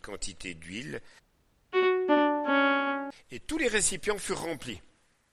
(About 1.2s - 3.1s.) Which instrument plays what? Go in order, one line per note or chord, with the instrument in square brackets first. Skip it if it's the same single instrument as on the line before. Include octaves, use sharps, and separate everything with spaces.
[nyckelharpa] F#4
D4
C#4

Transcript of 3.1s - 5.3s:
et tous les récipients furent remplis.